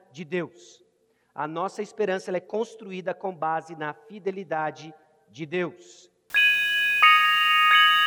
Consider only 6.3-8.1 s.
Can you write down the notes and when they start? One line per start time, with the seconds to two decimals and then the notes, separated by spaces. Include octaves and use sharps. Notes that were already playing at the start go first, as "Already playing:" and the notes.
6.34 G#6 D#7 F#7
7.02 D#6 A#6 C#7 F7
7.71 G#6 C#7 F#7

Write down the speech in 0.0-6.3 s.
de Deus. A nossa esperança ela é construída com base na fidelidade de Deus.